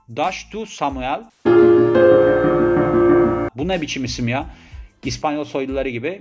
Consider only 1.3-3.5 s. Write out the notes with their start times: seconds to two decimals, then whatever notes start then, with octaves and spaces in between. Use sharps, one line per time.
1.45 A#2 F4 G#4
1.62 A#2
1.78 A#2
1.95 A#2 G#4 C5
2.11 A#1
2.27 A#1
2.44 A#1
2.60 A#2
2.77 A#1
2.93 A#2
3.09 A#1
3.25 A#2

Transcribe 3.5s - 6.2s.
Bu ne biçim isim ya? İspanyol soyluları gibi.